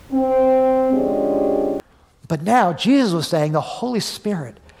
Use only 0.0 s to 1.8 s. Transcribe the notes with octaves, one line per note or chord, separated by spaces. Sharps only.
C4
D3 F3 G#3 C#4 G4 D5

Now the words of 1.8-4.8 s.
But now Jesus was saying the Holy Spirit